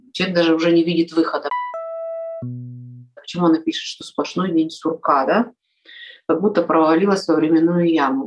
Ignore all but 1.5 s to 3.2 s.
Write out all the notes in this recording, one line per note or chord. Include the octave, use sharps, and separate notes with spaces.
B5
E5
B2